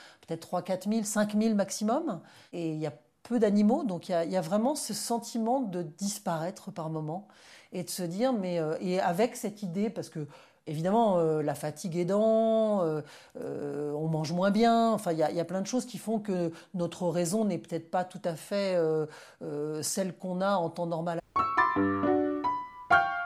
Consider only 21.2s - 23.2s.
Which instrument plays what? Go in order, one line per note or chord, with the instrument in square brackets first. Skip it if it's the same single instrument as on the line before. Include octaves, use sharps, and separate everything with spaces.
[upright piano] C#6 E6
B5 C6 D6 A6
G2
D4 F#4
B5
F5 G5 C#6 F6 G6